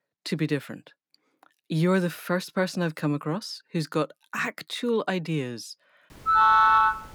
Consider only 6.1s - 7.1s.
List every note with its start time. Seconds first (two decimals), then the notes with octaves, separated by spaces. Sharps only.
6.27 E6
6.31 F#6
6.35 A5
6.40 C#6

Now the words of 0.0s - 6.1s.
to be different. You're the first person I've come across who's got actual ideas